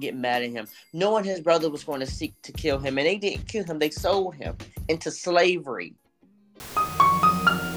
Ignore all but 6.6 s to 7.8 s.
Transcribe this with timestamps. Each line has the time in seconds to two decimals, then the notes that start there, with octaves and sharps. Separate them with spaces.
6.77 F2 D#3 F#3 D#6
7.00 C#6
7.23 D#6
7.47 F6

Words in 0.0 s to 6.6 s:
get mad at him, knowing his brother was going to seek to kill him, and they didn't kill him, they sold him into slavery.